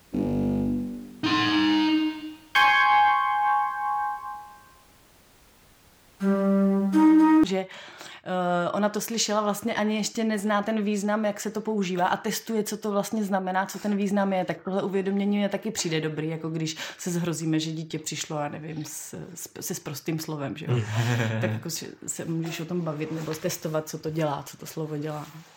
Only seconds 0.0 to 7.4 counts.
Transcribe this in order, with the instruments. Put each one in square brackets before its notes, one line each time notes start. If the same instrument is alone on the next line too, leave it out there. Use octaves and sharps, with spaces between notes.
[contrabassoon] G1
[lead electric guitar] D#4 C6
[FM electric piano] G#5 C6 C#6 G6
[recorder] G3
D#4
D#4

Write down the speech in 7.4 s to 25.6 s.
že uh, ona to slyšela vlastně ani ještě nezná ten význam, jak se to používá a testuje, co to vlastně znamená, co ten význam je, tak tohle uvědomění je taky přijde dobrý, jako když se zhrozíme, že dítě přišlo, a nevím, s, s, se s prostým slovem, že jo? tak jako se můžeš o tom bavit nebo testovat, co to dělá, co to slovo dělá.